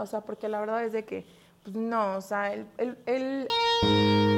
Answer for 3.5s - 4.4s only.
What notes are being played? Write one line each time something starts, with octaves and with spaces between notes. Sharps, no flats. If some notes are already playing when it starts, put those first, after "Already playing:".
Already playing: A#4
G#2